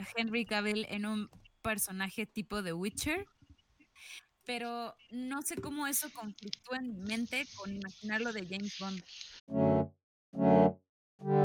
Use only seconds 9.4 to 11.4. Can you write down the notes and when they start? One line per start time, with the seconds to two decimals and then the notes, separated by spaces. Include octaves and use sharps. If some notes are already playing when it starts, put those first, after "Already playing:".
9.51 F#2 D3 F#3 A3 C#4
10.36 F#2 D3 F#3 A3 C#4
11.22 D3 G3